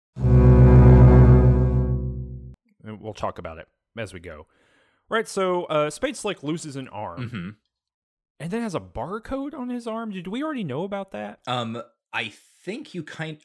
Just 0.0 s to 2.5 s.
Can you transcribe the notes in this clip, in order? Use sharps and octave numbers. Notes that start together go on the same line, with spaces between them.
C2 B2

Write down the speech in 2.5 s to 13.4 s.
and we'll talk about it as we go. Right. So uh, Spade Slick loses an arm, mm-hmm. and then has a barcode on his arm. Did we already know about that? Um, I think you kind.